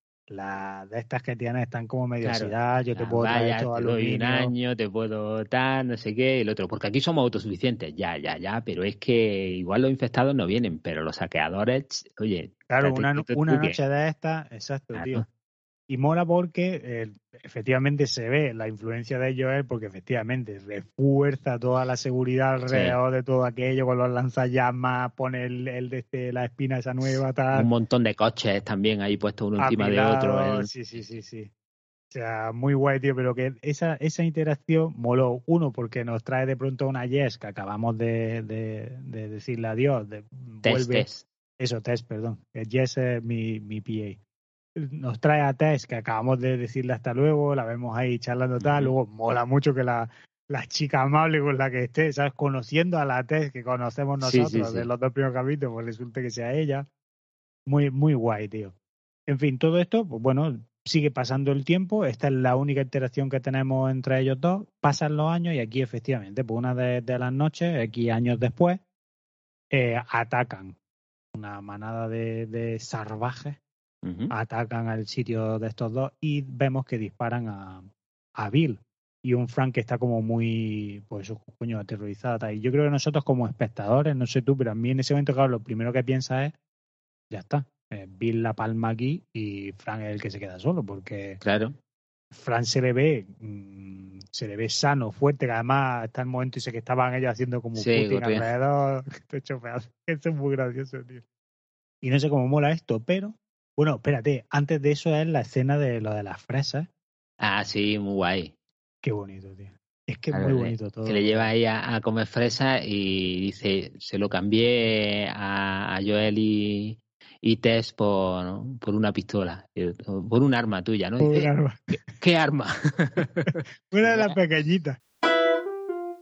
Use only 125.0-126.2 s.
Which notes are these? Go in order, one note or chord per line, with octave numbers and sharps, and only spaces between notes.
E4 F4 B4 E5
F4
G4
F4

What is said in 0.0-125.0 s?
las de estas que tienes están como medio Claro. oxidadas, yo te Ah, puedo traer vaya, esto te doy un año, te puedo tal, no sé qué, el otro. Porque aquí somos autosuficientes, ya, ya, ya, pero es que igual los infectados no vienen, pero los saqueadores, oye. Claro, una, una noche de estas, exacto, Claro. tío. Y mola porque eh, efectivamente se ve la influencia de Joel, porque efectivamente refuerza toda la seguridad alrededor de todo aquello, con los lanzallamas, pone el, el de este, la espina esa nueva, tal. Un montón de coches también ahí puestos uno encima de otro. Sí, sí, sí, sí. O sea, muy guay, tío, pero que esa, esa interacción moló. Uno, porque nos trae de pronto una Yes que acabamos de, de, de decirle adiós. De, Test, vuelve, test. Eso, Tess, perdón. Yes es mi, mi PA. Nos trae a Tess, que acabamos de decirle hasta luego, la vemos ahí charlando tal. Luego mola mucho que la, la chica amable con la que esté, ¿sabes? Conociendo a la Tess que conocemos Sí, nosotros sí, sí. de los dos primeros capítulos, pues resulta que sea ella. Muy, muy guay, tío. En fin, todo esto, pues bueno, sigue pasando el tiempo. Esta es la única interacción que tenemos entre ellos dos. Pasan los años y aquí, efectivamente, pues una de, de las noches, aquí años después, eh, atacan una manada de, de salvajes Atacan al sitio de estos dos y vemos que disparan a, a Bill y un Frank que está como muy, pues coño, aterrorizada. tal. Y yo creo que nosotros como espectadores, no sé tú, pero a mí en ese momento, claro, lo primero que piensa es, ya está, eh, Bill la palma aquí y Frank es el que se queda solo, porque Claro. Frank se le ve, mm, se le ve sano, fuerte, que además está el momento ese que estaban ellos haciendo como un Sí, corriendo. alrededor. Esto es muy gracioso, tío. Y no sé cómo mola esto, pero bueno, espérate, antes de eso es la escena de lo de las fresas. Ah, sí, muy guay. Qué bonito, tío. Es que es muy bonito todo. Que le lleva ahí a, a comer fresa y dice, se lo cambié a, a Joel y, y Tess por, por una pistola, eh, por un arma tuya, ¿no? Por Dice, un arma. ¿Qué, qué arma? Una de las pequeñitas.